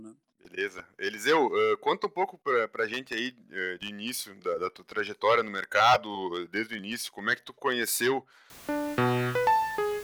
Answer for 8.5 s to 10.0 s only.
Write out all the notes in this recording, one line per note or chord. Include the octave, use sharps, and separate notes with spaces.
D4
B2
B4
A5
G#4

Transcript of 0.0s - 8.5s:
né? Beleza. Eliseu, uh, conta um pouco para a gente aí uh, de início da, da, tua trajetória no mercado, desde o início, como é que tu conheceu